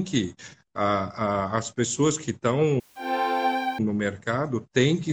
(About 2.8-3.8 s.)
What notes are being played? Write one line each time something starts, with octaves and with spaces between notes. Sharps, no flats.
C4 F4 A4 G5